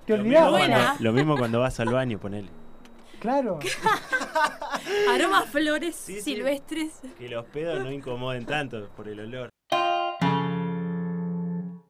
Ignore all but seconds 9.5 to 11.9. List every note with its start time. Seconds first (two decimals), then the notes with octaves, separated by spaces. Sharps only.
9.72 F4 D#5 G5
10.21 C#3 F3 A4